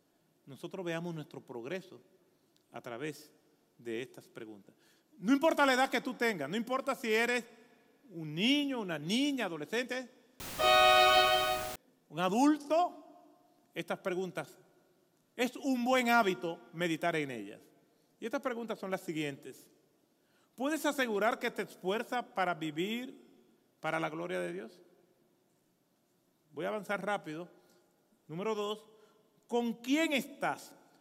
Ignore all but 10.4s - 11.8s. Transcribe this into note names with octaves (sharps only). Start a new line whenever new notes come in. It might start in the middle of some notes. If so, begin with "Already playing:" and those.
F#4 D#5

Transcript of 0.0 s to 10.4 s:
nosotros veamos nuestro progreso a través de estas preguntas. No importa la edad que tú tengas, no importa si eres un niño, una niña, adolescente,